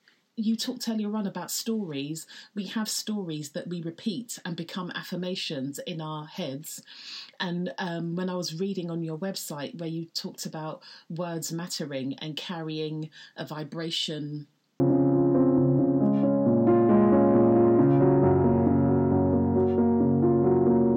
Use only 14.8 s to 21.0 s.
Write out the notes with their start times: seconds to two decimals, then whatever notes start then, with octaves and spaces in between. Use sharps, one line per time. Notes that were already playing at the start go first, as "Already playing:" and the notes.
Already playing: C#3 F3 C4
14.90 C#3
15.12 F3
15.35 C4
15.57 C#3
15.79 C#3
16.00 G#3
16.23 C#4
16.46 A#2
16.67 F4
16.89 G#3
17.12 C#4
17.34 A#2
17.56 F4
17.79 C#3
18.00 F#3
18.23 F#2
18.44 A#3
18.66 C#3
18.88 F#3
19.11 F#2
19.33 A#3
19.55 F#3
19.78 A#3
20.00 C#3
20.22 F4
20.44 F#3
20.67 A#3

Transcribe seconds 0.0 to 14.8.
you talked earlier on about stories. We have stories that we repeat and become affirmations in our heads. And um, when I was reading on your website where you talked about words mattering and carrying a vibration